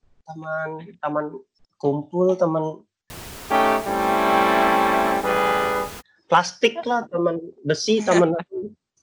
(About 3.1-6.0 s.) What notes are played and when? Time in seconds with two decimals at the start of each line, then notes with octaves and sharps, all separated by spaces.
3.51 A3 C#4 D#4 G4
3.87 G3 A3 C4 C#4 E4
5.24 A1 G3 G#4 B4